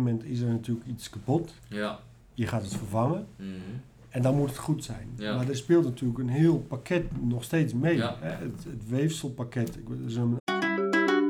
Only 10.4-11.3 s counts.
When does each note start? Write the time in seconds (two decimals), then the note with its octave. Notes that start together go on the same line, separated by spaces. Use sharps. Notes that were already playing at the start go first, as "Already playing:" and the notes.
10.48 G3 F#4
10.62 G3 E4
10.78 G4
10.93 E4 G4
11.07 D4 F#4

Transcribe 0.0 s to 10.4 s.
moment is er natuurlijk iets kapot. Ja. Je gaat het vervangen. Mhm. En dan moet het goed zijn. Ja. Maar er speelt natuurlijk een heel pakket nog steeds mee. Ja. Hè? Het, het weefselpakket. Ik, er is een